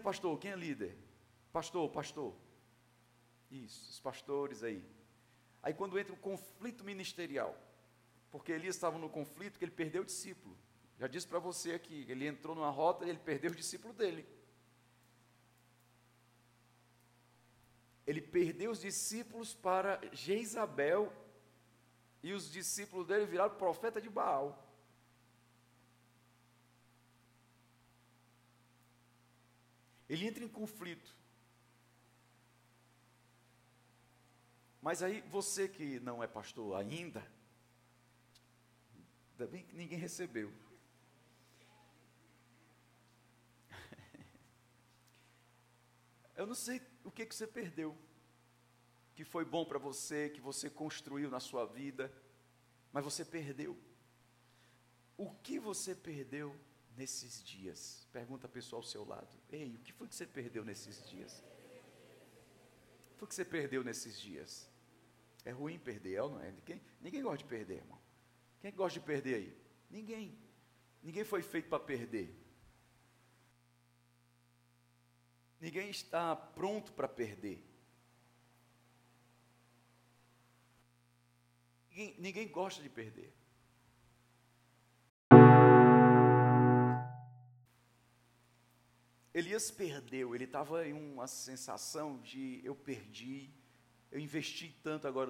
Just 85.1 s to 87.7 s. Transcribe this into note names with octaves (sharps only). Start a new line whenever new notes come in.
B2 D3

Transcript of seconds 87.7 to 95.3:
Elias perdeu, ele estava em uma sensação de eu perdi, eu investi tanto, agora